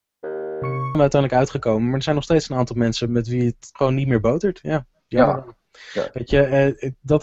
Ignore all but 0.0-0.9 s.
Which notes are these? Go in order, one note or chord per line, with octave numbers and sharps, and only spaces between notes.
D#2
C3 C#6 C#7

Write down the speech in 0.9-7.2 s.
we uiteindelijk uitgekomen. Maar er zijn nog steeds een aantal mensen met wie het gewoon niet meer botert. Ja, ja. ja. Weet je, eh, dat